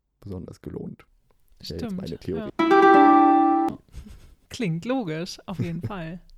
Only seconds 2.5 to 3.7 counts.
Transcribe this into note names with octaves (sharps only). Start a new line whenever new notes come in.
E4
G4
G4
D4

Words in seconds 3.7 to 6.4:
Ja. Klingt logisch, auf jeden Fall.